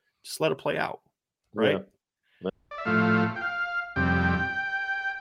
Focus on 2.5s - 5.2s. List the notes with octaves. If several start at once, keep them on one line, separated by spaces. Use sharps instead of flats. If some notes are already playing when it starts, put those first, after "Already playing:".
D5
E5
A2 F3 A3 F5
G5
F5
F2 C3 G3 G5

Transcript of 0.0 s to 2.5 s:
Just let it play out, right? Yeah.